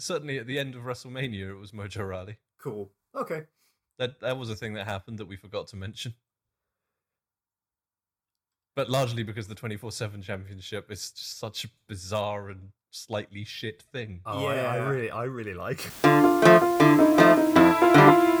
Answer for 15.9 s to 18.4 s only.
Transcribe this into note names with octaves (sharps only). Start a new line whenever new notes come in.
D3 F4
F4
F3 A3
F4
D3 E4
D#4
F3 A3 D#4
D#4
F2 E4
F4
D3 G3
F4